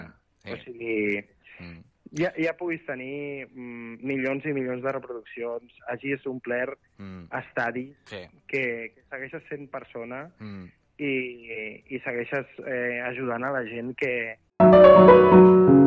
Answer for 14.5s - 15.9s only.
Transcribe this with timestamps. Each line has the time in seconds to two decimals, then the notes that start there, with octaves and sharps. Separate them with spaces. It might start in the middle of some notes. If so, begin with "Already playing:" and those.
14.60 F#3 E5
14.73 D5
14.84 C#5
14.96 F#3
15.08 B4
15.32 F#3
15.67 C#3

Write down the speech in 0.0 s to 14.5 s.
Mm, sí. O sigui, Mm. ja, ja puguis tenir mm, milions i milions de reproduccions, hagis omplert Mm. estadis, Sí. que, que segueixes sent persona Mm. I, i segueixes eh, ajudant a la gent que,